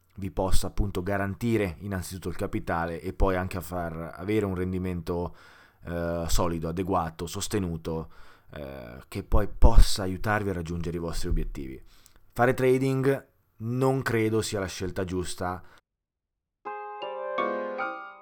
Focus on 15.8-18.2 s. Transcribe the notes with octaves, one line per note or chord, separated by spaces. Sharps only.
G#4 C5
G3 C5 D5 F7
G#3 B3 F4 C#6 D6 C#7
G5 D6 D#6 F6 C#7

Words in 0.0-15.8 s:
vi possa appunto garantire innanzitutto il capitale e poi anche a far avere un rendimento eh, solido, adeguato, sostenuto, eh, che poi possa aiutarvi a raggiungere i vostri obiettivi. Fare trading non credo sia la scelta giusta